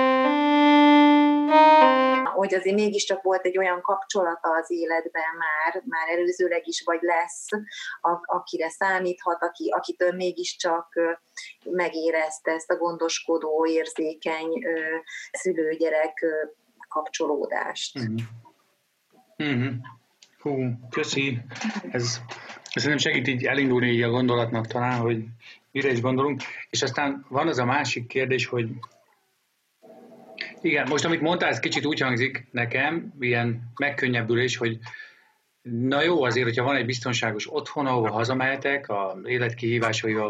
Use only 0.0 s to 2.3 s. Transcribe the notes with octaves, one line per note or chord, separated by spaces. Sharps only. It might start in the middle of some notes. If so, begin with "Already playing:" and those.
Already playing: C4
D4
D#4
C4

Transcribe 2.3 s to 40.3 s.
hogy azért mégiscsak volt egy olyan kapcsolata az életben már, már előzőleg is, vagy lesz, akire számíthat, aki, akitől mégiscsak megérezte ezt a gondoskodó, érzékeny szülőgyerek kapcsolódást. Mm-hmm. Hú, köszi. Ez, ez nem segít így elindulni így a gondolatnak talán, hogy mire is gondolunk. És aztán van az a másik kérdés, hogy igen, most amit mondtál, ez kicsit úgy hangzik nekem, ilyen megkönnyebbülés, hogy na jó, azért, hogyha van egy biztonságos otthon, ahol hazamehetek, a életkihívásaival